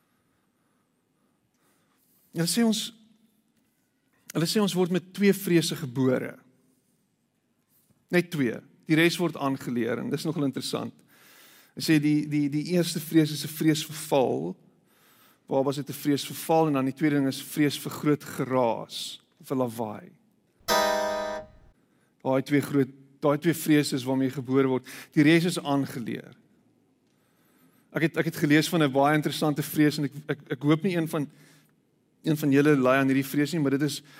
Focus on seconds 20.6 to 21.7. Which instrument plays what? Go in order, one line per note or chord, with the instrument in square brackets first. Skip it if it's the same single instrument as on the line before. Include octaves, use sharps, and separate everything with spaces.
[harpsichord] G3 G#3 D#4 B4 D#5 E5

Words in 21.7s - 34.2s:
Daai twee groot daai twee vrese is waarmee gebore word. Die res is aangeleer. Ek het ek het gelees van 'n baie interessante vrees en ek ek ek hoop nie een van een van julle ly aan hierdie vrees nie, maar dit is